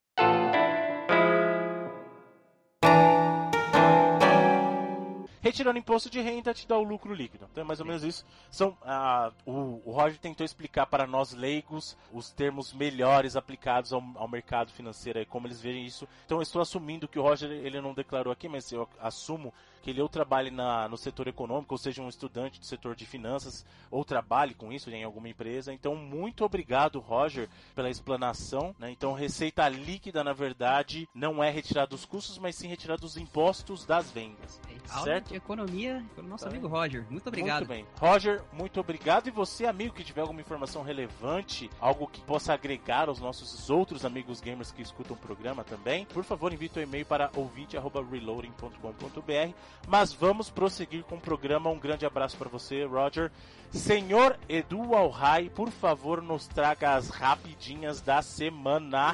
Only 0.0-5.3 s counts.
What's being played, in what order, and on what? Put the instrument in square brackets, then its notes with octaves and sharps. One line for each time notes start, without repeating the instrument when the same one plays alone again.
[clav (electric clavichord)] A1 F4 A4 F#5
D4 E4
F3 G#3 E4
[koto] E3 D4 A#5
A#4
E3 C4 D4
E3 F#3 G3 C#4 G4 D5